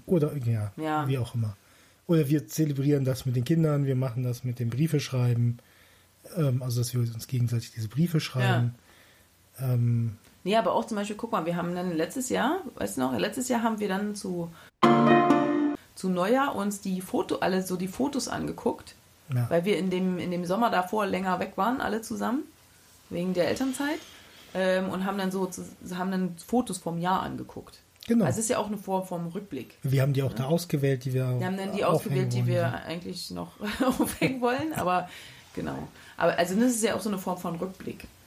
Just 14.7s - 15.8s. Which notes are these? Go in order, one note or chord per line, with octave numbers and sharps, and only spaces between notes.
D3 A#3 F4 C6
F4 D#5
D4